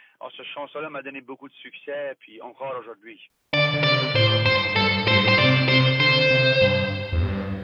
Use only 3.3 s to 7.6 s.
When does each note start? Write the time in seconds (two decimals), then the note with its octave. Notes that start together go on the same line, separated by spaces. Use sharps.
3.53 D3 D5
3.74 D3
3.83 C3 D5
4.14 A2 C5
4.45 G2 C5
4.76 G2 A4
5.07 A2 C5
5.15 G2
5.24 A2 C5
5.38 C3 D5
5.68 C3 C5
5.99 D3 C5
6.30 C3
6.61 G2
7.12 E2
7.23 G2